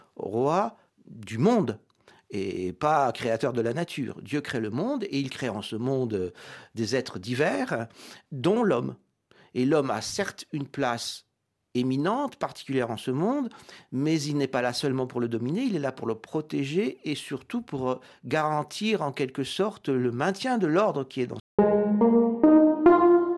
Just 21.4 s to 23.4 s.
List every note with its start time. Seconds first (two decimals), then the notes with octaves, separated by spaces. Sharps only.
21.59 G#3
22.01 A#3
22.43 D#4
22.86 F4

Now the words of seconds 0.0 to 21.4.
roi du monde, et pas créateur de la nature. Dieu crée le monde, et il crée en ce monde des êtres divers, dont l'homme. Et l'homme a certes une place éminente, particulière en ce monde, mais il n'est pas là seulement pour le dominer, il est là pour le protéger et surtout pour euh, garantir en quelque sorte le maintien de l'ordre qui est dans